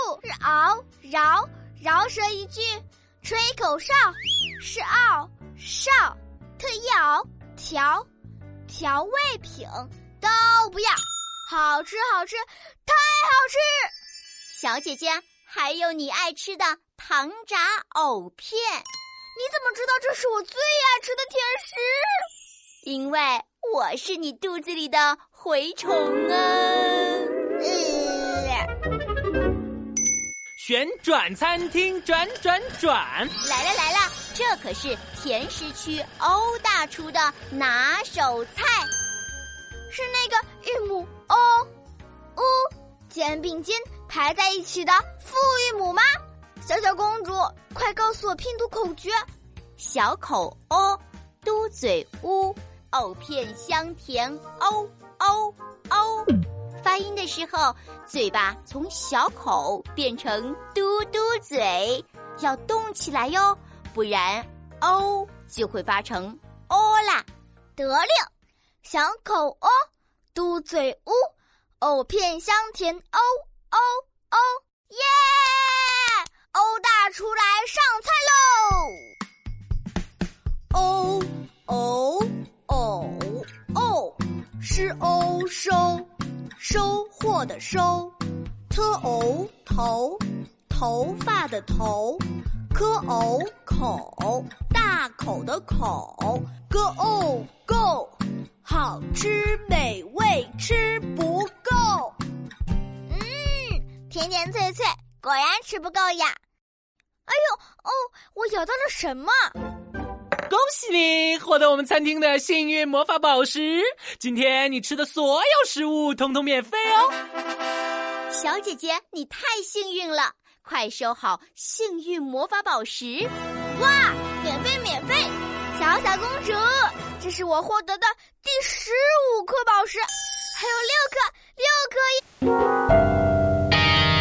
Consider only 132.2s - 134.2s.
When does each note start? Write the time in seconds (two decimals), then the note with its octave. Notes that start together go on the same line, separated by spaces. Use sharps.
132.42 C4 F#4 A#4
132.59 G4 G#4 B4
132.89 F1 G2 E5 F5
133.72 A#4 D#5 G#5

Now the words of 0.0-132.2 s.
是嗷饶饶舌一句，吹口哨是嗷哨，特咬调调味品都不要，好吃好吃，太好吃。小姐姐，还有你爱吃的糖炸藕片，你怎么知道这是我最爱吃的甜食？因为我是你肚子里的蛔虫啊！旋转餐厅转转转，来了来了，这可是甜食区欧大厨的拿手菜，是那个韵母 o u 肩并肩。排在一起的复韵母吗？小小公主，快告诉我拼读口诀：小口 o，嘟嘴 u，藕片香甜 o o o。发音的时候，嘴巴从小口变成嘟嘟嘴，要动起来哟，不然 o 就会发成 o 啦。得令，小口 o，嘟嘴 u，藕片香甜 o。哦哦耶！欧大厨来上菜喽！哦哦哦哦，是欧收收获的收，，t 欧头 头发的头，，k 欧口大口的口，个欧够 好吃美味吃不够。甜甜脆脆，果然吃不够呀！哎呦哦，我咬到了什么？恭喜你获得我们餐厅的幸运魔法宝石！今天你吃的所有食物通通免费哦。小姐姐，你太幸运了，快收好幸运魔法宝石！哇，免费免费！小小公主，这是我获得的第十五颗宝石，还有六颗，六颗